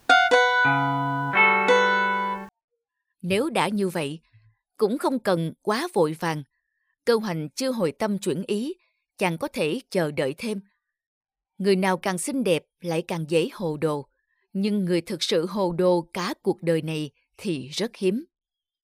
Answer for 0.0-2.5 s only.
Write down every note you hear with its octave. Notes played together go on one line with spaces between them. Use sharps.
F5 F#5
B4 F#5
C#3
G3 F#4 A4
B4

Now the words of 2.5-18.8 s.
Nếu đã như vậy, cũng không cần quá vội vàng. Cơ hoành chưa hồi tâm chuyển ý, chàng có thể chờ đợi thêm. Người nào càng xinh đẹp lại càng dễ hồ đồ, nhưng người thực sự hồ đồ cả cuộc đời này thì rất hiếm.